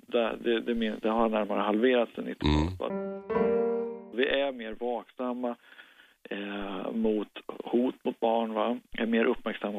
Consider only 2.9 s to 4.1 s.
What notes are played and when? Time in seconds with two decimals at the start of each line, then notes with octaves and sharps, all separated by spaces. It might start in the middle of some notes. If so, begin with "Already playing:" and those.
Already playing: G3
3.30 A3
3.35 G3 A#3